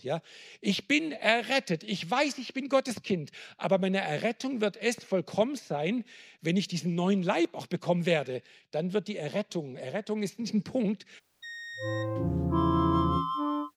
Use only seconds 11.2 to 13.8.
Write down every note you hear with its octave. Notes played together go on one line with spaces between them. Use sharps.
A#6
A2 C5
E2 C#3 F3
E4 C6 D6 E6
D4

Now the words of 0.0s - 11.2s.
Ja? Ich bin errettet. Ich weiß, ich bin Gottes Kind. Aber meine Errettung wird erst vollkommen sein, wenn ich diesen neuen Leib auch bekommen werde. Dann wird die Errettung. Errettung ist nicht ein Punkt.